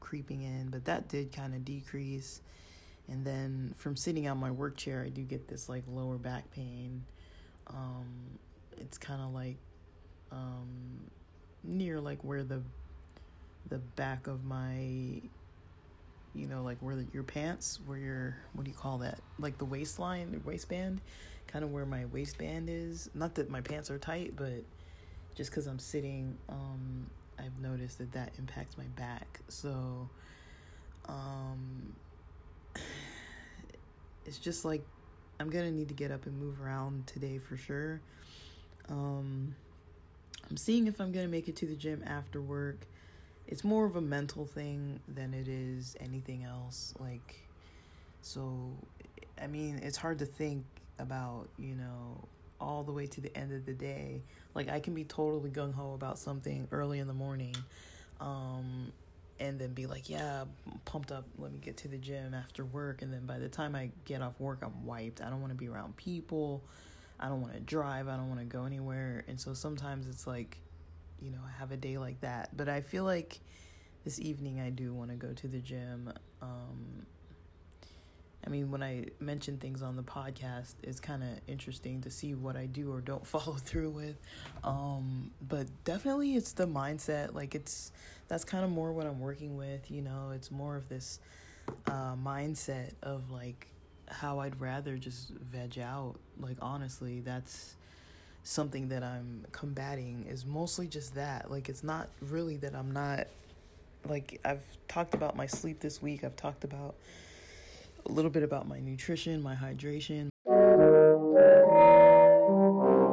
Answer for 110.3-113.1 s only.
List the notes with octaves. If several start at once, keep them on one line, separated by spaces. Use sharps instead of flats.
G3 B3 F#4 A4 B4 D#5
D#3
D2 G3 G#3 C#5
E3 D5 A#5
G3
C2 F#2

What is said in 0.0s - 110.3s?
creeping in, but that did kind of decrease. And then from sitting on my work chair, I do get this like lower back pain. Um, it's kind of like um, near like where the the back of my you know like where the, your pants where your what do you call that like the waistline the waistband kind of where my waistband is not that my pants are tight but just because i'm sitting um I've noticed that that impacts my back. So, um, it's just like I'm gonna need to get up and move around today for sure. Um, I'm seeing if I'm gonna make it to the gym after work. It's more of a mental thing than it is anything else. Like, so, I mean, it's hard to think about, you know, all the way to the end of the day. Like I can be totally gung ho about something early in the morning, um, and then be like, yeah, pumped up. Let me get to the gym after work, and then by the time I get off work, I'm wiped. I don't want to be around people. I don't want to drive. I don't want to go anywhere. And so sometimes it's like, you know, I have a day like that. But I feel like this evening I do want to go to the gym. Um, I mean, when I mention things on the podcast, it's kind of interesting to see what I do or don't follow through with. Um, but definitely, it's the mindset. Like, it's that's kind of more what I'm working with. You know, it's more of this uh, mindset of like how I'd rather just veg out. Like, honestly, that's something that I'm combating is mostly just that. Like, it's not really that I'm not like I've talked about my sleep this week. I've talked about a little bit about my nutrition, my hydration,